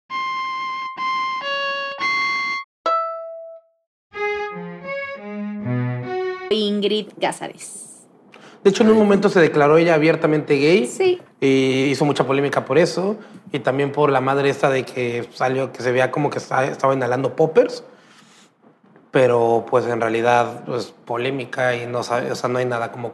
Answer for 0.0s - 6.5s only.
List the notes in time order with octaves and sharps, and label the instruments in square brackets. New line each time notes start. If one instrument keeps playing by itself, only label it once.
[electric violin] C6
C6
C#5
C#6 C7
[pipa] E5
[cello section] G#4
F3
C#5
G#3
B2
F#4